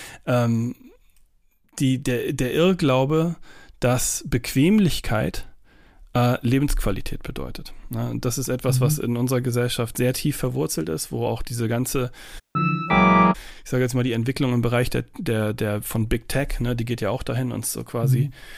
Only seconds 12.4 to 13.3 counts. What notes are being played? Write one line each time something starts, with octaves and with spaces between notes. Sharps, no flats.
D3 E3 F3 E6
A#1 E3 F#3 G#3 A#3 G5 D6 B6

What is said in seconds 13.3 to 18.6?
ich sage jetzt mal, die Entwicklung im Bereich der, der, der von Big Tech, ne, die geht ja auch dahin, uns so quasi